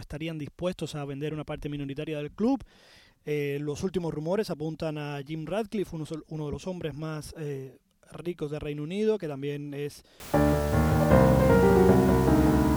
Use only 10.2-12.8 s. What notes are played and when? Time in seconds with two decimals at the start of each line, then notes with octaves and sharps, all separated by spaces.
10.34 D2 D5
10.53 D2
10.72 D#2
10.91 D#2
11.00 D5
11.10 C2 C5
11.31 C2
11.40 C5
11.49 F#2 A#4
11.63 G4
11.69 F#2
11.76 F#4
11.89 C2
12.08 C2
12.27 D2 D#4
12.46 D2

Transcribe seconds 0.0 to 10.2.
estarían dispuestos a vender una parte minoritaria del club. Eh, los últimos rumores apuntan a Jim Radcliffe, uno, uno de los hombres más eh, ricos de Reino Unido, que también es